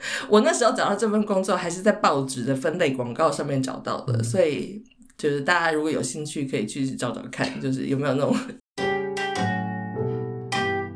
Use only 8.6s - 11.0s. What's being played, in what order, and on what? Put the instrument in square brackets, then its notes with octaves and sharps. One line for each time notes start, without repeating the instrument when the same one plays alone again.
[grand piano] C#3 G3 C#4 F#4 C#5 [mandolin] G4
[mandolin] G4
[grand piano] A2 F#3 C#4 [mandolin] F#4
[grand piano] B2 G3 B3 E4 A4
[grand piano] G2 E3 B3 [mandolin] G4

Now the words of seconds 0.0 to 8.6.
我那时候找到这份工作还是在报纸的分类广告上面找到的，所以就是大家如果有兴趣，可以去找找看，就是有没有那种